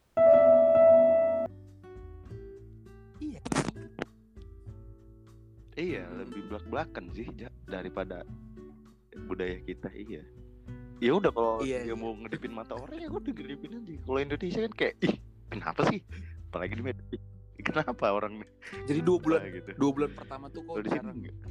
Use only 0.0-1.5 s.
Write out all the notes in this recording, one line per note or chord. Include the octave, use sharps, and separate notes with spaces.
E5
D5
E5
E5